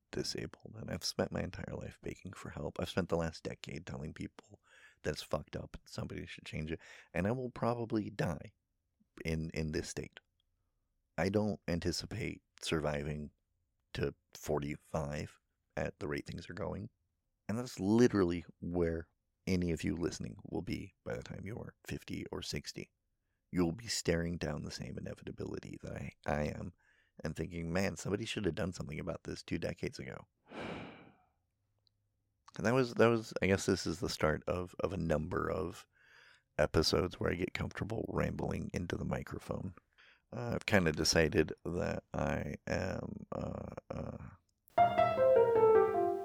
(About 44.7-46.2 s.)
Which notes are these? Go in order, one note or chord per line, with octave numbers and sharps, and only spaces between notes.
F5
E5
C5
A#4
A4
G4
F4